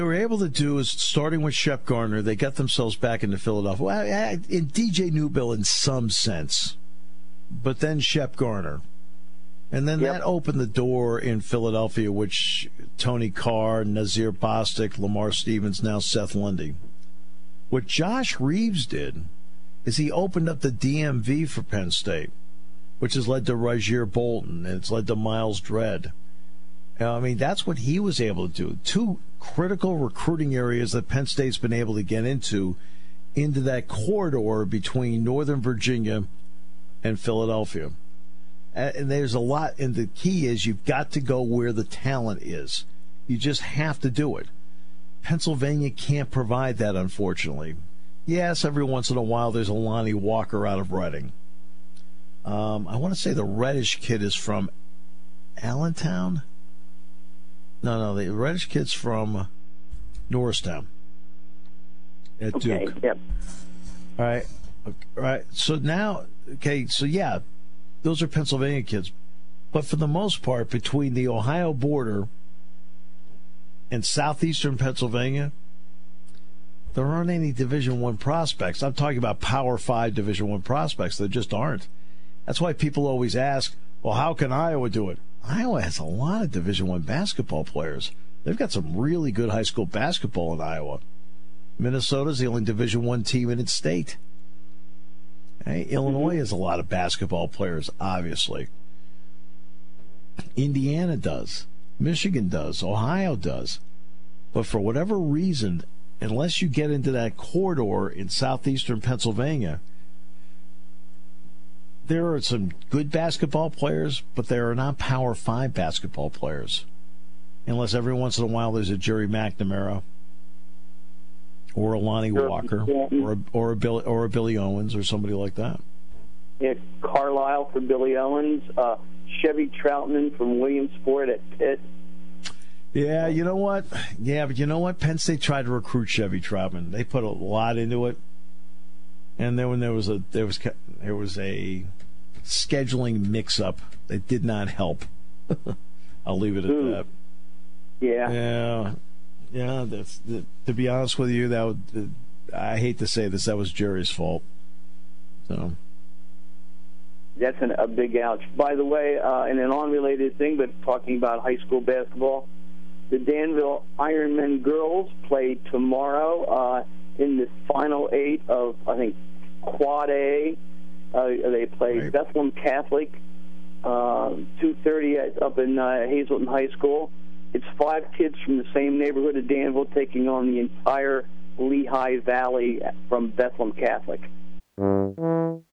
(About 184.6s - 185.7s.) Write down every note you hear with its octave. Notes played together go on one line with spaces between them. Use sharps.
G2
E3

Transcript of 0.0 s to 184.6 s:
they were able to do is, starting with Shep Garner, they got themselves back into Philadelphia. Well, in DJ Newbill, in some sense, but then Shep Garner, and then yep. that opened the door in Philadelphia, which Tony Carr, Nazeer Bostick, Lamar Stevens, now Seth Lundy. What Josh Reaves did is he opened up the DMV for Penn State, which has led to Rasir Bolton and it's led to Myles Dread. I mean, that's what he was able to do. Two critical recruiting areas that Penn State's been able to get into, into that corridor between Northern Virginia and Philadelphia. And there's a lot, and the key is you've got to go where the talent is. You just have to do it. Pennsylvania can't provide that, unfortunately. Yes, every once in a while there's a Lonnie Walker out of Reading. Um, I want to say the Reddish kid is from Allentown. No, no, the Reddish kid's from Norristown at okay, Duke. Yep. All right. All right. So now, okay, so yeah, those are Pennsylvania kids. But for the most part, between the Ohio border and southeastern Pennsylvania, there aren't any Division One prospects. I'm talking about Power Five Division One prospects. There just aren't. That's why people always ask, "Well, how can Iowa do it?" Iowa has a lot of Division One basketball players. They've got some really good high school basketball in Iowa. Minnesota's the only Division One team in its state. Hey, Illinois mm-hmm. has a lot of basketball players, obviously. Indiana does. Michigan does. Ohio does. But for whatever reason, unless you get into that corridor in southeastern Pennsylvania, there are some good basketball players, but there are not Power Five basketball players. Unless every once in a while there's a Gerry McNamara or a Lonnie Walker or a, or a Billy or a Billy Owens or somebody like that. Yeah, Carlisle for Billy Owens, uh, Chevy Troutman from Williamsport at Pitt. Yeah, you know what? Yeah, but you know what? Penn State tried to recruit Chevy Troutman. They put a lot into it, and then when there was a there was there was a scheduling mix-up that did not help. I'll leave it at Hmm. that. Yeah. Yeah, yeah. That's that, to be honest with you, that would, I hate to say this, that was Jerry's fault. So That's an, a big ouch. By the way, uh, in an unrelated thing, but talking about high school basketball, the Danville Ironmen girls play tomorrow uh, in the final eight of, I think, Quad A. Uh, they play Right. Bethlehem Catholic, uh, 2.30 up in uh, Hazleton High School. It's five kids from the same neighborhood of Danville taking on the entire Lehigh Valley from Bethlehem Catholic.